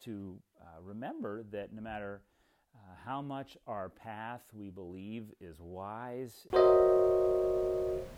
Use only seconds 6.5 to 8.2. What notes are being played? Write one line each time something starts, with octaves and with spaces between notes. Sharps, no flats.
F#4 A#4 C5 C#5 D#5 E5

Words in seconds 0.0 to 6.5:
to uh, remember that no matter uh, how much our path we believe is wise